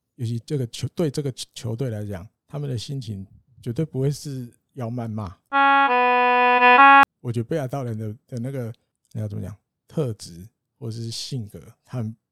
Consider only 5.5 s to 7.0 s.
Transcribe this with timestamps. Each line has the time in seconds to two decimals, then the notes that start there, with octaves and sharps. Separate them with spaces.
5.53 C#4
5.88 B3
6.60 B3
6.78 C#4